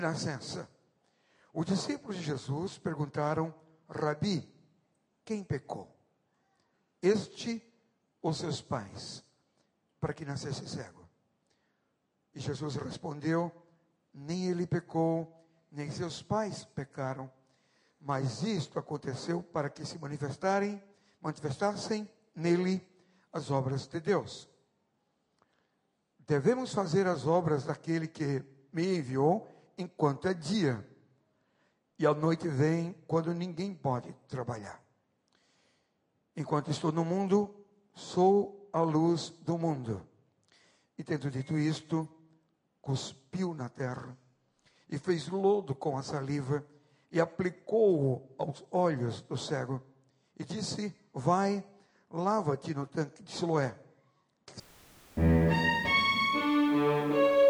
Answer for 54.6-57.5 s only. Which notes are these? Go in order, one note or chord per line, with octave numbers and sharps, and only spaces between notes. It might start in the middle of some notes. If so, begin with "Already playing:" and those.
E2
A#5
C#6
D4
D3
C#5